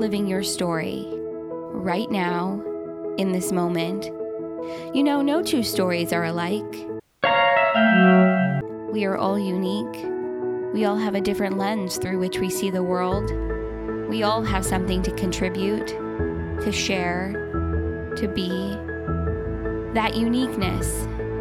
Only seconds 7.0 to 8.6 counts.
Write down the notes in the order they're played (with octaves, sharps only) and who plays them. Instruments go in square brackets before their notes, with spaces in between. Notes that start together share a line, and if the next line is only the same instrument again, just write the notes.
[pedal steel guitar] C#5 F5 A#5
E5
[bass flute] A3 [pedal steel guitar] E5 F5 G5
[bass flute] F#3
C#3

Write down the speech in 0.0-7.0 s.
are living your story right now, in this moment. You know, no two stories are alike.